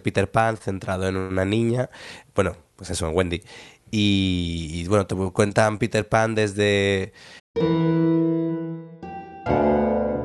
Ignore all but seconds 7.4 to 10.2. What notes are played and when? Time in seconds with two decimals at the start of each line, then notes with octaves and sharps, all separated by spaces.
7.56 E3 A#4
9.03 G4
9.46 D2 B2 F5 F#5